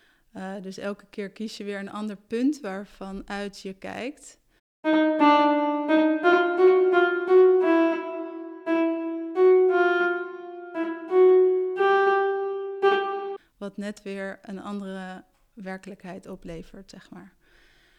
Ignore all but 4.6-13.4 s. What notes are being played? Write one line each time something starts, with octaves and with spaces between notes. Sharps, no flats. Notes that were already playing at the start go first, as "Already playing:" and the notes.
D#4
D4
D#4
F4
F#4
F4
F#4
E4
E4
F#4
F4
E4
F#4
G4
G4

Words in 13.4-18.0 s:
wat net weer een andere werkelijkheid oplevert, zeg maar.